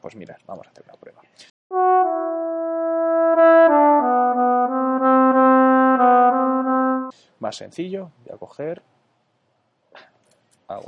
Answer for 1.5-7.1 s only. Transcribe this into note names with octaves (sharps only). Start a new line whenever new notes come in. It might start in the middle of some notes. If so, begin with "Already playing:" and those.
F#4
E4
E4
D4
B3
B3
C4
C4
C4
B3
C4
C4